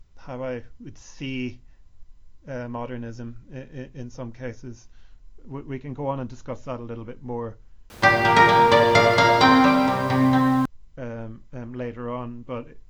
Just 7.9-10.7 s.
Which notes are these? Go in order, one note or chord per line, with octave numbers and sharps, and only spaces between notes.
A#2 G4
A#3
A#4
A#3
A#2 D5
A#2 F5
A#3 F5
C4 G5
G3
C3
C3
C4